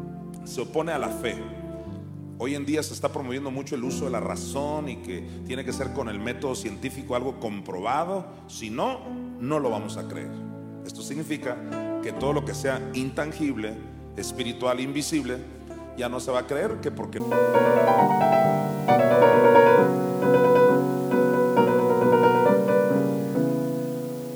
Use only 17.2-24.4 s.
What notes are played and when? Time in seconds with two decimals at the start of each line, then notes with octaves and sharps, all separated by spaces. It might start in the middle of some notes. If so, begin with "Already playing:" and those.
Already playing: B2 A#3
17.31 B4 D5
17.54 B2 A#3 A#4 C#5
17.65 B4 D5
17.76 C#5 E5
17.87 G5 B5
17.98 D3 G3 A#3 F#5 A#5
18.09 F#5 A#5
18.21 E5 G5
18.32 E5 G5
18.43 D3 G3 A#3
18.88 B2 A#3 D5 F#5
18.99 C#5 E5
19.11 B4 D5
19.21 A#4 C#5
19.33 B2 A#3 B4
19.44 A#4 C#5
19.55 A#4 C#5
19.66 B4
19.77 C#3 F#3 B3
20.22 C#3 F#3 B3 B4
20.34 B4
20.44 B4
20.55 B4
20.67 C#3 F#3 B3
21.11 C#3 F#3 B3 B4
21.33 B4
21.57 B2 F#3 A#3 A#4
21.67 B4
21.79 B4
21.90 A#4
22.00 B2 F#3 A#3 B4
22.12 A#4
22.23 A#4
22.35 B4
22.46 C#3 G3 A#3 B4 D5
22.68 B4 D5
22.90 C#3 G3 A#3
23.35 C#3 E3 B3